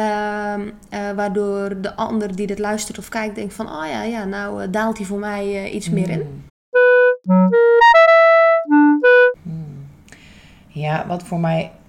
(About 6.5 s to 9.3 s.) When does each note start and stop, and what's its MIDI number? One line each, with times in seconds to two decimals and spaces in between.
6.75 7.10 71
7.29 7.47 54
7.52 7.77 70
7.81 7.93 82
7.94 8.04 76
8.07 8.58 76
8.68 8.95 62
9.03 9.26 71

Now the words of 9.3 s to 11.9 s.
Mm, mm. Ja, wat voor, mij,